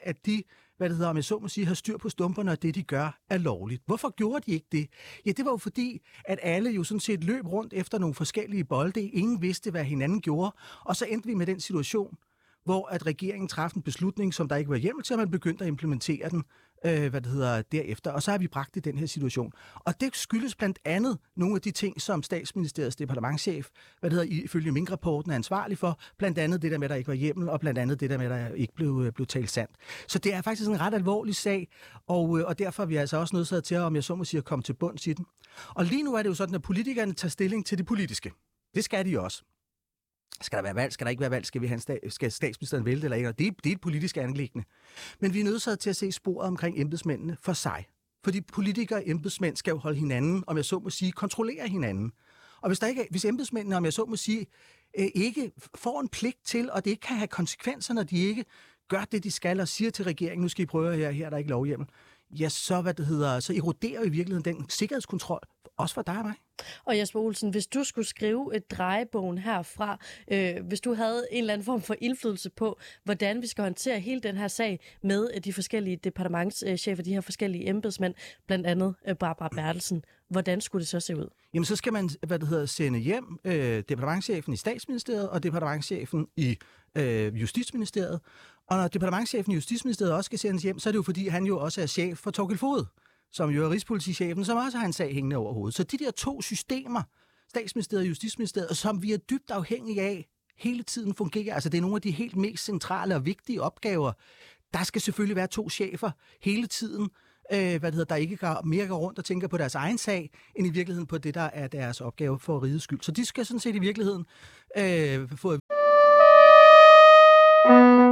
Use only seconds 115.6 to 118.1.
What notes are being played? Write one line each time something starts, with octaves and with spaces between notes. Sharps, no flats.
D5
D#5
B3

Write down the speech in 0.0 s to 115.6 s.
at de, hvad det hedder, om jeg så må sige, har styr på stumperne, og det, de gør, er lovligt. Hvorfor gjorde de ikke det? Ja, det var jo fordi, at alle jo sådan set løb rundt efter nogle forskellige bolde. Ingen vidste, hvad hinanden gjorde. Og så endte vi med den situation, hvor at regeringen træffede en beslutning, som der ikke var hjemmel til, at man begyndte at implementere den øh, hvad det hedder, derefter. Og så har vi bragt i den her situation. Og det skyldes blandt andet nogle af de ting, som statsministeriets departementchef, hvad det hedder, ifølge min rapporten er ansvarlig for. Blandt andet det der med, at der ikke var hjemmel, og blandt andet det der med, at der ikke blev, øh, blev talt sandt. Så det er faktisk en ret alvorlig sag, og, øh, og derfor er vi altså også nødt til, om jeg så må sige, at komme til bunds i den. Og lige nu er det jo sådan, at politikerne tager stilling til det politiske. Det skal de også. Skal der være valg? Skal der ikke være valg? Skal, vi have sta- skal statsministeren vælte eller ikke? det, det er et politisk anlæggende. Men vi er nødt til at se sporet omkring embedsmændene for sig. Fordi politikere og embedsmænd skal jo holde hinanden, om jeg så må sige, kontrollere hinanden. Og hvis, der ikke, hvis embedsmændene, om jeg så må sige, øh, ikke får en pligt til, og det ikke kan have konsekvenser, når de ikke gør det, de skal, og siger til regeringen, nu skal I prøve her, her er der ikke lovhjemmel, ja, så, hvad det hedder, så eroderer i virkeligheden den sikkerhedskontrol, også for dig og mig. Og Jesper Olsen, hvis du skulle skrive et drejebogen herfra, øh, hvis du havde en eller anden form for indflydelse på, hvordan vi skal håndtere hele den her sag med øh, de forskellige departementschefer, de her forskellige embedsmænd, blandt andet øh, Barbara Bertelsen, hvordan skulle det så se ud? Jamen, så skal man, hvad det hedder, sende hjem øh, departementchefen i statsministeriet og departementchefen i øh, Justitsministeriet. Og når departementchefen i Justitsministeriet også skal sendes hjem, så er det jo fordi, han jo også er chef for Torgild Fod som jo er Rigspolitichefen, som også har en sag hængende over hovedet. Så de der to systemer, statsministeriet og justitsministeriet, som vi er dybt afhængige af, hele tiden fungerer. Altså det er nogle af de helt mest centrale og vigtige opgaver. Der skal selvfølgelig være to chefer hele tiden, øh, hvad det hedder, der ikke går mere går rundt og tænker på deres egen sag, end i virkeligheden på det, der er deres opgave for rigets skyld. Så de skal sådan set i virkeligheden øh, få at